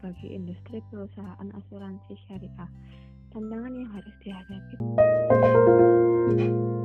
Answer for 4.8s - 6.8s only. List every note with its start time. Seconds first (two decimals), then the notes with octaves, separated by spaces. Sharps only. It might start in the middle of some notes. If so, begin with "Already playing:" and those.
Already playing: A#2 G#3
4.98 D#5
5.30 A#2 G#3 C5
5.43 C5
5.54 A#4
5.67 F4
5.79 F4
6.27 A#2 G#3